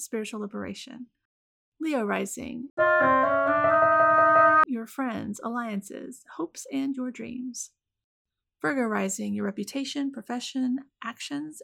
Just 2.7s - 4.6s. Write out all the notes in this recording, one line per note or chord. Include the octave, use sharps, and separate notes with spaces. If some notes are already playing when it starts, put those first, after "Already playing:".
F4 D#5
C4 D5
C#4 E5
D4 E5
E5
D#4
E5
E5
E5
E5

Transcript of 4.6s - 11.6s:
your friends, alliances, hopes, and your dreams. Virgo rising, your reputation, profession, actions,